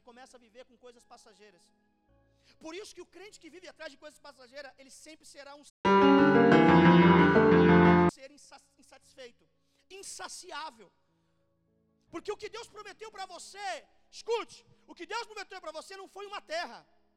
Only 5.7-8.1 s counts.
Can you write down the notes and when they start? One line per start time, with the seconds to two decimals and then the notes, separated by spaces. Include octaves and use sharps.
5.85 G3
6.02 C#4
6.18 D3
6.35 A#3
6.52 E3
6.68 F2
6.85 F2
7.02 G3
7.19 D3
7.35 A3
7.51 F2
7.68 F3
7.85 F3